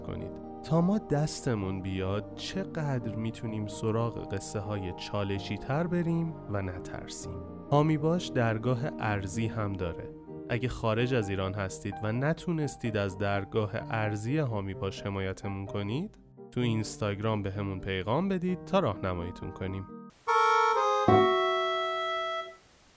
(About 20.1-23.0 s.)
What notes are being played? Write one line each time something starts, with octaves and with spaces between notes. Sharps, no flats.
A4 A#4 C#6
G#4 C5
F#4 E5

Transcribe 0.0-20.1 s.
کنید. تا ما دستمون بیاد چقدر می‌تونیم سراغ قصه های چالشی تر بریم و نترسیم؟ هامی باش درگاه ارزی هم داره. اگه خارج از ایران هستید و نتونستید از درگاه ارزی هامی باش حمایتمون کنید تو اینستاگرام به پیغام بدید تا راهنماییتون کنیم.